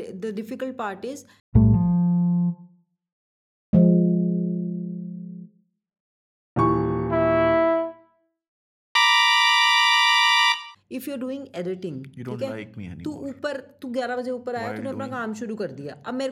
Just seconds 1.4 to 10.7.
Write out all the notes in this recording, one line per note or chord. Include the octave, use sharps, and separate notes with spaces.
B1 A2 G3 A3
F3
F3 G#3
D#1 E3 C#6
E4
A#5 B5 D6